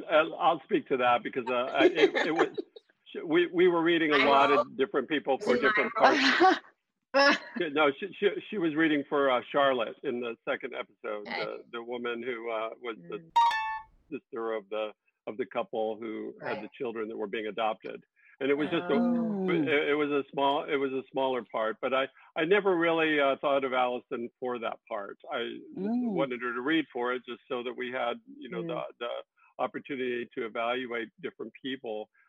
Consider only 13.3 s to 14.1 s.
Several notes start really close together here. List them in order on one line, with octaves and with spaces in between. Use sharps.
A#5 D6 C#6 A5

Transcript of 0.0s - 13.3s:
Uh, I'll speak to that because uh, it, it, was. We we were reading a lot of different people for different parts. no, she, she, she was reading for uh, Charlotte in the second episode, the, the woman who uh, was the mm.